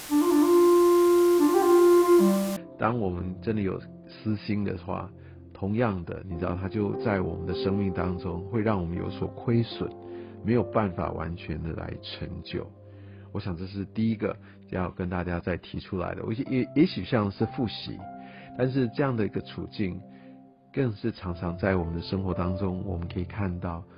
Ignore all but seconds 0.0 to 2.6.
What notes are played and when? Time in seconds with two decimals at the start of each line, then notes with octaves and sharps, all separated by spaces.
0.10 D4
0.21 F4
0.31 D4
0.43 F4
1.40 D4
1.48 F4
1.55 G4
1.63 F4
2.03 F4
2.19 G3